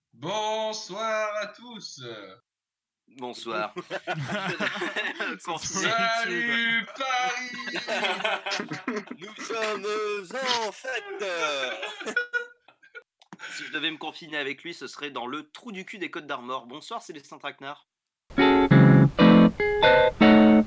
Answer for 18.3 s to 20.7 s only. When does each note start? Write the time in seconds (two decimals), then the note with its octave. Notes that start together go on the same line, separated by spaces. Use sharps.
18.38 C#4 F#4 G#4 A4
18.71 C#3 E3 F#3 G#3 C4
19.19 F3 A3 C4 D#4 B4 D5
19.60 G#4
19.83 B4 C5 D#5 A5
20.21 A3 D#4 A4 C#5 D#5 F#5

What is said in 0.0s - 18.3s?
Bonsoir à tous. Bonsoir. Salut Paris. Nous sommes en fête. si je devais me confiner avec lui, ce serait dans le trou du cul des Côtes d'Armor. Bonsoir Célestin Traquenard.